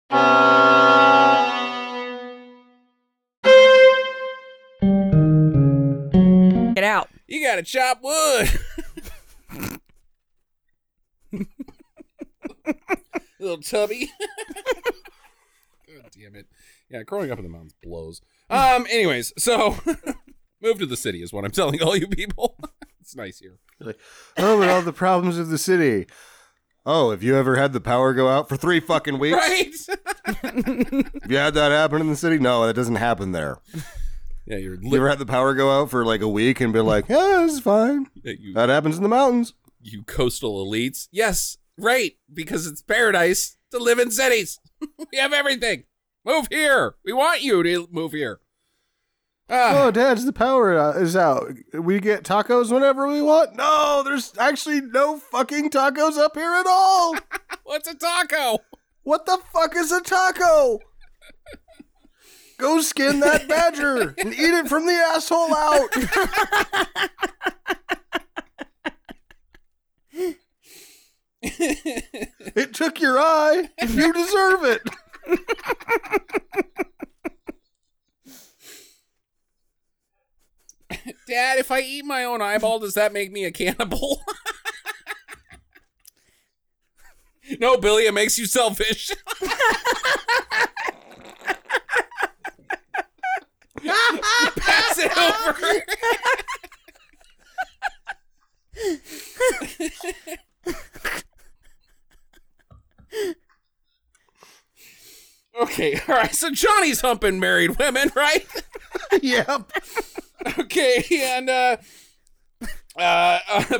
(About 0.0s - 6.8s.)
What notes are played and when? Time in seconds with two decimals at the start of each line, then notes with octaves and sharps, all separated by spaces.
0.11 C3 B3 C#4
3.45 C5
4.82 G3
5.12 D#3
5.54 C#3
6.14 F#3
6.55 A#3